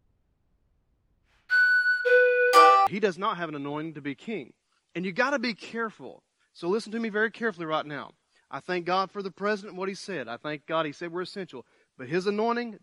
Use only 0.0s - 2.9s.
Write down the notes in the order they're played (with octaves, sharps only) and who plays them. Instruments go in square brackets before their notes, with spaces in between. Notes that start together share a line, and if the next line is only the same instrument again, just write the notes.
[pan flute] F#6
B4
[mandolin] G4 D5 E5